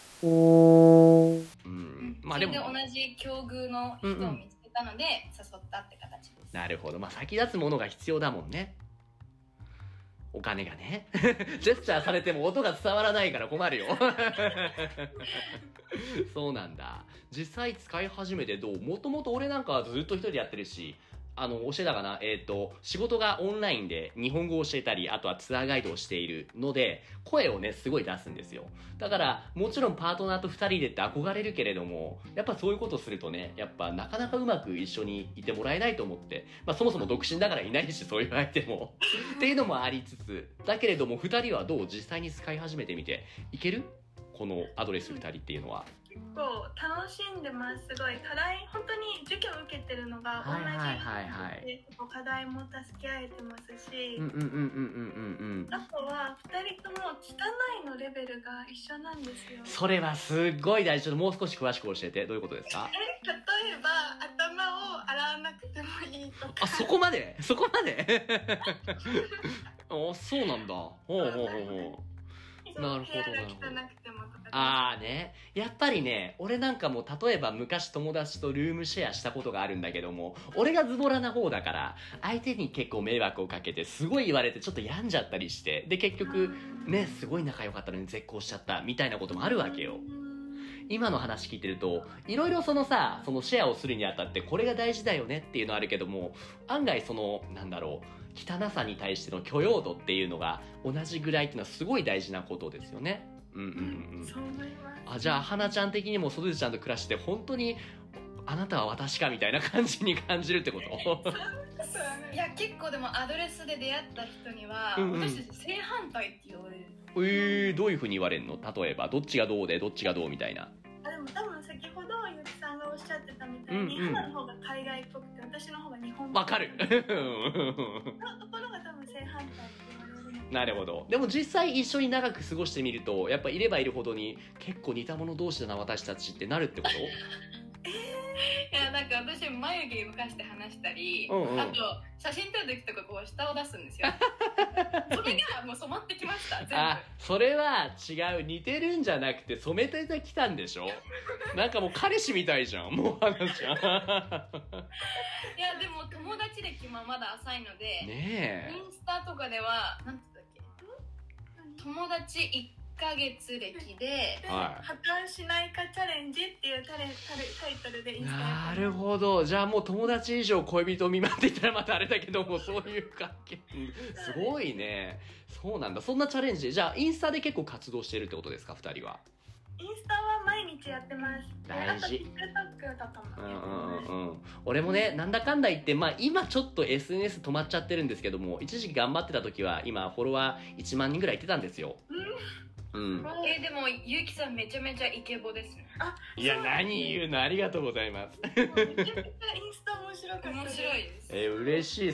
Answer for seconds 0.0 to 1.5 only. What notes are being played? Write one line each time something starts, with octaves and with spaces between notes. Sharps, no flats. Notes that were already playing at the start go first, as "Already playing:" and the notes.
E3